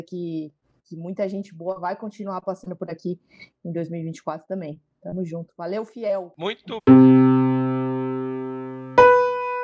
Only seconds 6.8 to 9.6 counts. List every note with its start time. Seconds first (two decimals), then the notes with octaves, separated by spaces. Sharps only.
6.87 C3
8.98 B4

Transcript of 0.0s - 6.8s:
que, que muita gente boa vai continuar passando por aqui em 2024 também. Tamo junto. Valeu, fiel. Muito